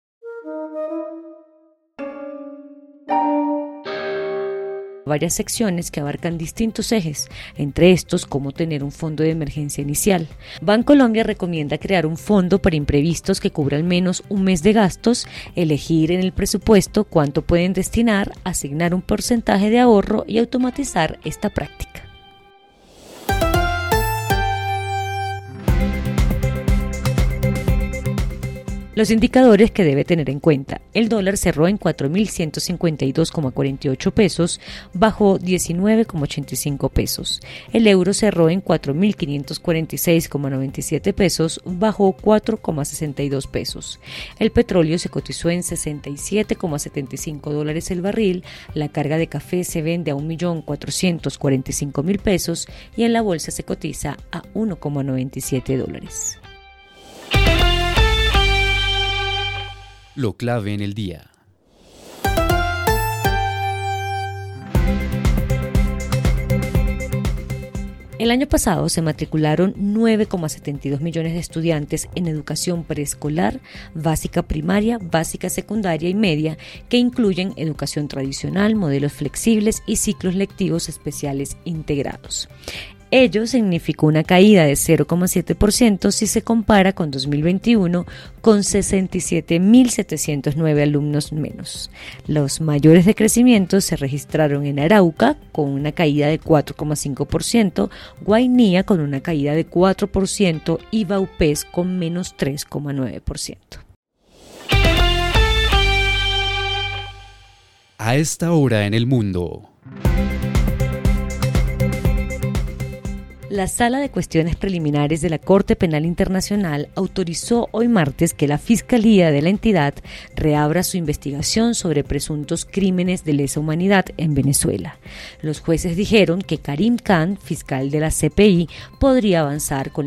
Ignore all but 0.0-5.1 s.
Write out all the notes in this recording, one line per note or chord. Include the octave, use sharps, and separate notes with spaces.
A#4
D#4
D#5
E4
C#4 D4
D4 D5 G5 A#5
G4 C#5 D#5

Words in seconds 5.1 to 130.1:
varias secciones que abarcan distintos ejes, entre estos cómo tener un fondo de emergencia inicial. Bancolombia recomienda crear un fondo para imprevistos que cubra al menos un mes de gastos, elegir en el presupuesto cuánto pueden destinar, asignar un porcentaje de ahorro y automatizar esta práctica. Los indicadores que debe tener en cuenta. El dólar cerró en 4.152,48 pesos, bajó 19,85 pesos. El euro cerró en 4.546,97 pesos, bajó 4,62 pesos. El petróleo se cotizó en 67,75 dólares el barril. La carga de café se vende a 1.445.000 pesos y en la bolsa se cotiza a 1,97 dólares. Lo clave en el día. El año pasado se matricularon 9,72 millones de estudiantes en educación preescolar, básica primaria, básica secundaria y media, que incluyen educación tradicional, modelos flexibles y ciclos lectivos especiales integrados. Ello significó una caída de 0,7% si se compara con 2021 con 67.709 alumnos menos. Los mayores decrecimientos se registraron en Arauca con una caída de 4,5%, Guainía con una caída de 4% y Baupés con menos 3,9%. A esta hora en el mundo. La Sala de Cuestiones Preliminares de la Corte Penal Internacional autorizó hoy martes que la Fiscalía de la entidad reabra su investigación sobre presuntos crímenes de lesa humanidad en Venezuela. Los jueces dijeron que Karim Khan, fiscal de la CPI, podría avanzar con